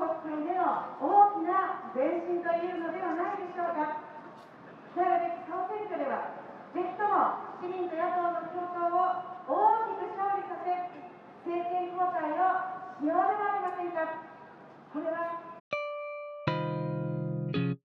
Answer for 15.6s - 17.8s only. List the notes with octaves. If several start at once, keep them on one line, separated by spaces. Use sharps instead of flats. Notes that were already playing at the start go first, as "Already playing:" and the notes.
D5
C2 D#3 F4 C5 D#5 B5
C3 F3 C#4 G#4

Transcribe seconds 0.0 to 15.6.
国会での大きな前進といえるのではないでしょうかなるべく総選挙では、ぜひとも市民と野党の共闘を大きく勝利させ、政権交代をしようではありませんか。これは